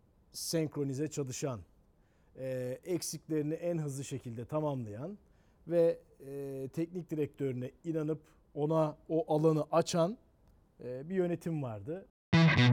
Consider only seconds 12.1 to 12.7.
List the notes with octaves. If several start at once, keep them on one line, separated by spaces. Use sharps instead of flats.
E3
B2